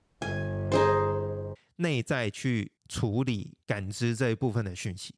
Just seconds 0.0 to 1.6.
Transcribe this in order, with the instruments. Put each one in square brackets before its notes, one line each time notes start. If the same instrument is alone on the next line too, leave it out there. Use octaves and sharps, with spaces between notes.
[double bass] G1 [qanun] G#5
[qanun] D#4 G#4 C5